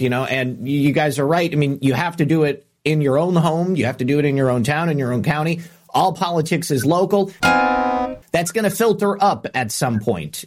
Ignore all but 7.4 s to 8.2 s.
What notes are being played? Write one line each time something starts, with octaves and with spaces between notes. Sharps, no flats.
B3 C4 D#4 F4 G#5 A#5